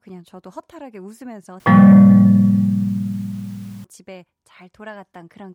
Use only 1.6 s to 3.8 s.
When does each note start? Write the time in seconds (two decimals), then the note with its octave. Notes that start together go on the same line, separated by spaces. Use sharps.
1.66 A2 C3 F3 G3 A#3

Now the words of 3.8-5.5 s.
집에 잘 돌아갔던 그런